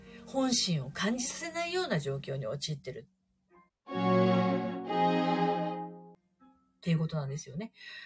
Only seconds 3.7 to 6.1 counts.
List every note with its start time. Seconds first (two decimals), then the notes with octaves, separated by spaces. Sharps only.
3.90 A#2 F#3 C#4 F#4 C#5
4.87 F3 C4 D#4 G#4 D#5